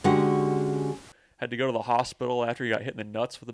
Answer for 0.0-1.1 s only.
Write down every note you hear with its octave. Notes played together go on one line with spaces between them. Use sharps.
D3 G#3 C#4 F#4 G4 F#5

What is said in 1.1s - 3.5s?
Had to go to the hospital after he got hit in the nuts with a